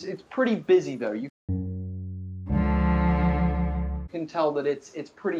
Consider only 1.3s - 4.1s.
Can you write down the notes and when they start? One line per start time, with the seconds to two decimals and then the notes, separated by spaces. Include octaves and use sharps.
1.49 F#2
2.50 C#2 D3 F3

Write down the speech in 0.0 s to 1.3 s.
it's pretty busy though. You